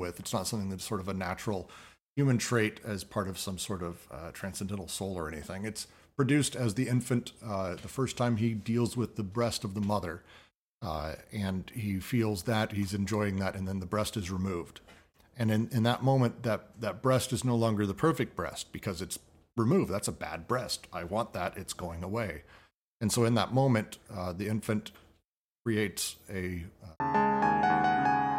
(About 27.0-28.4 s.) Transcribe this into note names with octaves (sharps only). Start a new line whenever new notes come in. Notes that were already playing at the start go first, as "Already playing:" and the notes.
Already playing: D#2 C#3 G#5 A5
G#3 A5
D#2 G#5
F#5
D#2
F#5
C#3
G#5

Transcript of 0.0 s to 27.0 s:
with. It's not something that's sort of a natural human trait as part of some sort of uh, transcendental soul or anything. It's produced as the infant, uh, the first time he deals with the breast of the mother, uh, and he feels that he's enjoying that, and then the breast is removed. And in, in that moment, that, that breast is no longer the perfect breast because it's removed. That's a bad breast. I want that. It's going away. And so in that moment, uh, the infant creates a uh,